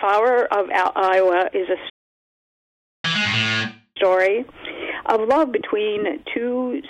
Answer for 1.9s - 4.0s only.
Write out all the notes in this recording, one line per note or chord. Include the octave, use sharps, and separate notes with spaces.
E3
G#3
G2
A2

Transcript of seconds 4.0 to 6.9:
story of love between two